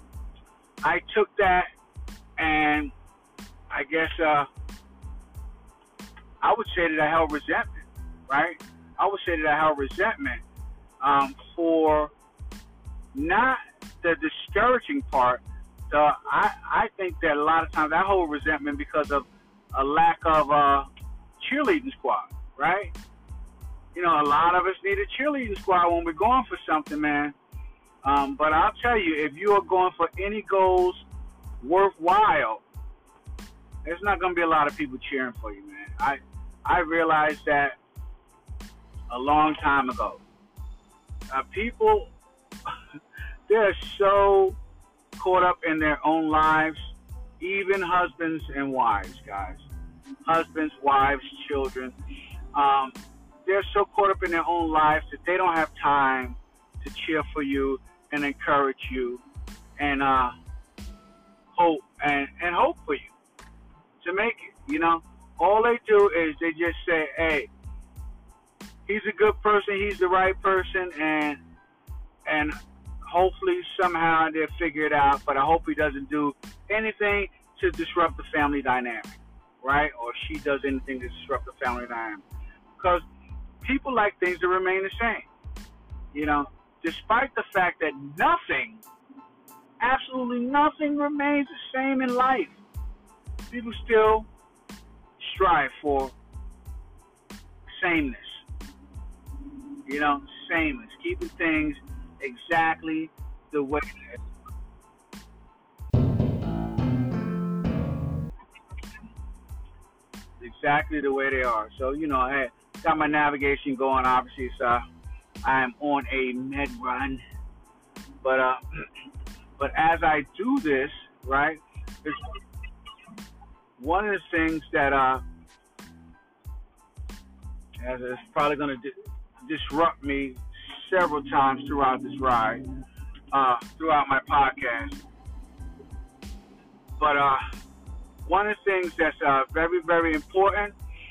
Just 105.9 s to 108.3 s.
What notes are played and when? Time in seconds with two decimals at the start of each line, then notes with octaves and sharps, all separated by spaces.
105.93 A2 C3 F3
106.19 G#2
106.42 A1
106.78 B2 B3 C4
107.11 F3 A3
107.64 F1 D#2 C#3 A#3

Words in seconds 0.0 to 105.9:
I took that and I guess uh, I would say that I held resentment, right? I would say that I have resentment um, for not the discouraging part. So I, I think that a lot of times I hold resentment because of a lack of uh, cheerleading squad, right? You know, a lot of us need a cheerleading squad when we're going for something, man. Um, but I'll tell you, if you are going for any goals worthwhile, there's not going to be a lot of people cheering for you, man. I I realized that a long time ago. Uh, people, they're so caught up in their own lives, even husbands and wives, guys. Husbands, wives, children. Um, they're so caught up in their own lives that they don't have time to cheer for you and encourage you and uh, hope and, and hope for you to make it. You know, all they do is they just say, "Hey, he's a good person. He's the right person," and and hopefully somehow they'll figure it out. But I hope he doesn't do anything to disrupt the family dynamic, right? Or she does anything to disrupt the family dynamic, because people like things to remain the same. You know, despite the fact that nothing, absolutely nothing remains the same in life, people still strive for sameness. You know, sameness, keeping things exactly the way